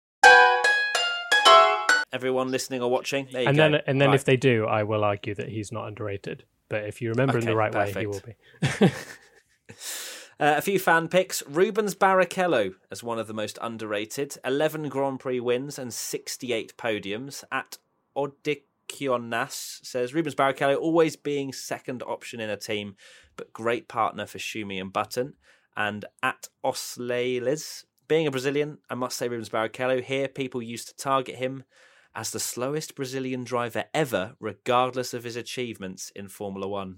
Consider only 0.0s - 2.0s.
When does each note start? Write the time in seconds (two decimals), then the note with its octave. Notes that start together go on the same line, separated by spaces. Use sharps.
0.23 F#4 B4 G5 G#5
0.64 G#5
0.95 F5
1.32 G#5
1.45 F#4 G#4 E5 C6
1.89 F#6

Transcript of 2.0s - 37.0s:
Everyone listening or watching. There you And go. then, and then Right. if they do, I will argue that he's not underrated. But if you remember him the Okay, right way, he will be. Uh, a few fan picks. Rubens Barrichello as one of the most underrated. 11 Grand Prix wins and 68 podiums. At Odikionas says Rubens Barrichello always being second option in a team, but great partner for Schumi and Button. And at Osleiles, being a Brazilian, I must say Rubens Barrichello here, people used to target him as the slowest Brazilian driver ever, regardless of his achievements in Formula One.